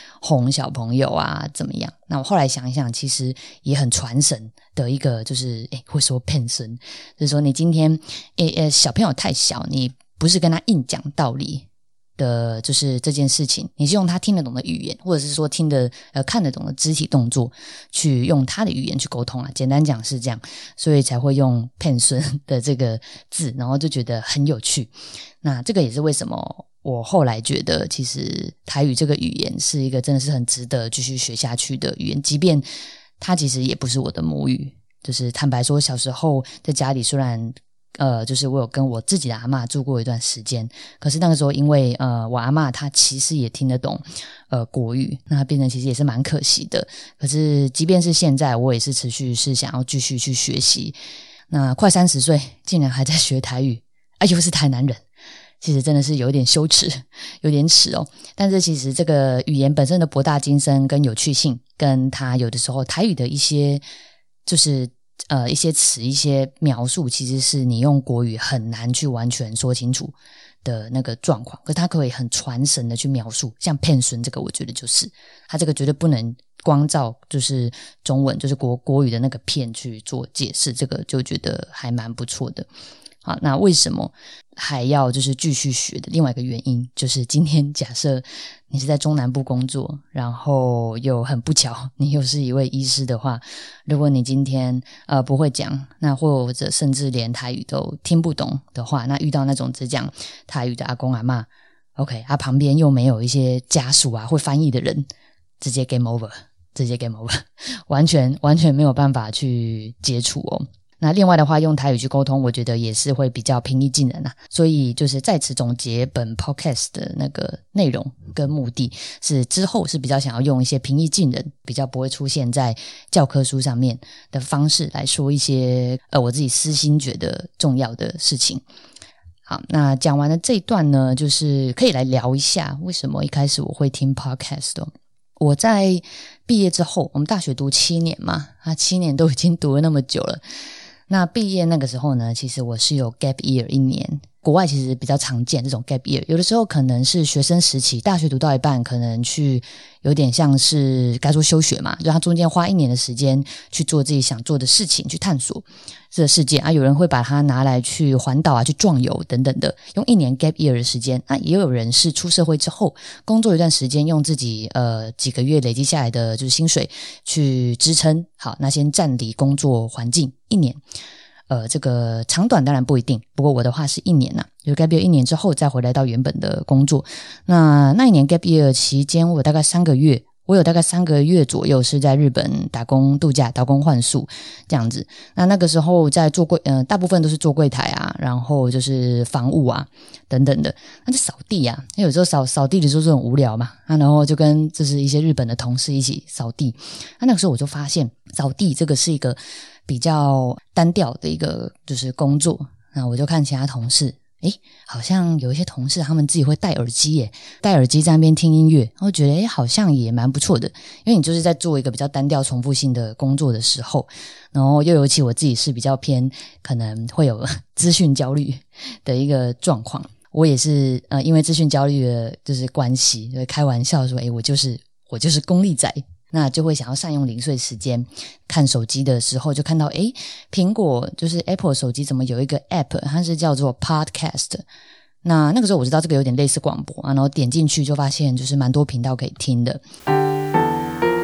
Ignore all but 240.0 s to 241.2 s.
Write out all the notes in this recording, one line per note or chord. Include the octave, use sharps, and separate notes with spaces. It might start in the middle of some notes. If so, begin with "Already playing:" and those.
D3 G4
E2 A4
F3 A#4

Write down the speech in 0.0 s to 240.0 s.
哄小朋友啊，怎么样？那我后来想一想，其实也很传神的一个，就是诶，会说骗神，就是说你今天诶诶，小朋友太小，你不是跟他硬讲道理。的就是这件事情，你是用他听得懂的语言，或者是说听得呃看得懂的肢体动作，去用他的语言去沟通啊。简单讲是这样，所以才会用“骗孙”的这个字，然后就觉得很有趣。那这个也是为什么我后来觉得，其实台语这个语言是一个真的是很值得继续学下去的语言，即便它其实也不是我的母语。就是坦白说，小时候在家里虽然。呃，就是我有跟我自己的阿嬷住过一段时间，可是那个时候因为呃，我阿嬷她其实也听得懂呃国语，那她变成其实也是蛮可惜的。可是即便是现在，我也是持续是想要继续去学习。那快三十岁，竟然还在学台语，哎，又是台南人，其实真的是有点羞耻，有点耻哦。但是其实这个语言本身的博大精深跟有趣性，跟他有的时候台语的一些就是。呃，一些词、一些描述，其实是你用国语很难去完全说清楚的那个状况。可是它可以很传神的去描述，像“骗孙”这个，我觉得就是他这个绝对不能光照就是中文，就是国国语的那个“片”去做解释，这个就觉得还蛮不错的。好，那为什么还要就是继续学的？另外一个原因就是，今天假设你是在中南部工作，然后又很不巧，你又是一位医师的话，如果你今天呃不会讲，那或者甚至连台语都听不懂的话，那遇到那种只讲台语的阿公阿妈，OK，他旁边又没有一些家属啊会翻译的人，直接 game over，直接 game over，完全完全没有办法去接触哦。那另外的话，用台语去沟通，我觉得也是会比较平易近人啊。所以就是在此总结本 podcast 的那个内容跟目的，是之后是比较想要用一些平易近人、比较不会出现在教科书上面的方式来说一些呃我自己私心觉得重要的事情。好，那讲完了这一段呢，就是可以来聊一下为什么一开始我会听 podcast 的。我在毕业之后，我们大学读七年嘛，啊，七年都已经读了那么久了。那毕业那个时候呢，其实我是有 gap year 一年。国外其实比较常见这种 gap year，有的时候可能是学生时期，大学读到一半，可能去 有点像是该说休学嘛，就他中间花一年的时间去做自己想做的事情，去探索这个世界啊。有人会把它拿来去环岛啊，去壮游等等的，用一年 gap year 的时间。那也有人是出社会之后工作一段时间，用自己呃几个月累积下来的就是薪水去支撑。好，那先暂离工作环境一年。呃，这个长短当然不一定，不过我的话是一年呐，就 gap year 一年之后再回来到原本的工作。那那一年 gap year 期间，我大概三个月，我有大概三个月左右是在日本打工度假、打工换宿 这样子。那那个时候在做柜，嗯，大部分都是做柜台啊，然后就是房务啊等等的。那就扫地啊，有时候扫扫地的时候就很无聊嘛，啊，然后就跟就是一些日本的同事一起扫地。那那个时候我就发现，扫地这个是一个。比较单调的一个就是工作，那我就看其他同事，诶，好像有一些同事他们自己会戴耳机耶，戴耳机在那边听音乐，然后觉得诶，好像也蛮不错的，因为你就是在做一个比较单调重复性的工作的时候，然后又尤其我自己是比较偏可能会有资讯焦虑的一个状况，我也是呃因为资讯焦虑的就是关系，就开玩笑说，诶，我就是我就是功利仔。那就会想要善用零碎时间看手机的时候，就看到诶，苹果就是 Apple 手机怎么有一个 App，它是叫做 Podcast。那那个时候我知道这个有点类似广播啊，然后点进去就发现就是蛮多频道可以听的。